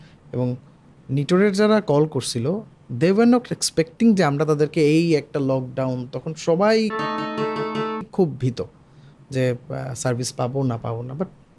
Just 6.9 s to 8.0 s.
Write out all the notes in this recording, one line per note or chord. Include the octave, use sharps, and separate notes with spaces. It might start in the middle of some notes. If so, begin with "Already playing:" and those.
Already playing: A3 A4
D#4
D#4
A3
A3
A3